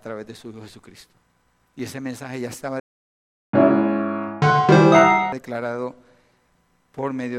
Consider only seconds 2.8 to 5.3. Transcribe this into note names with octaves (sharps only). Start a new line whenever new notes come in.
G#2 C#4 E4
D3 F#5 C6
D#3 E3 G3 C5
E5 F#5 A#5 D#6 C7